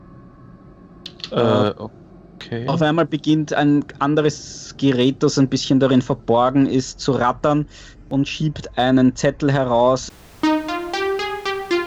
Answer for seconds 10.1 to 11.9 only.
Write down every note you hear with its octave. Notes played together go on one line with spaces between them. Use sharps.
D#4
F4
G4
G#4
G4
F4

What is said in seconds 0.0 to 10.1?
äh, okay. Auf einmal beginnt ein anderes Gerät, das ein bisschen darin verborgen ist, zu rattern und schiebt einen Zettel heraus.